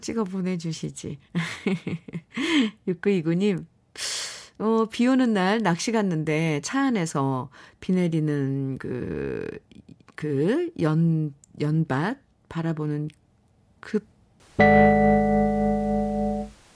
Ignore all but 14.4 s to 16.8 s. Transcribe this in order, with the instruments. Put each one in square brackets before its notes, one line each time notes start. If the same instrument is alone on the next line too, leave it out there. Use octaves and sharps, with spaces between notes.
[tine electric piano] G#1 G#3 A4 D5 F#5 B6